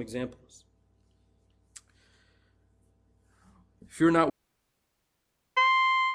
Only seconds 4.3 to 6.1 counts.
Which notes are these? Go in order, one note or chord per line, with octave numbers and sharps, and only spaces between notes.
C6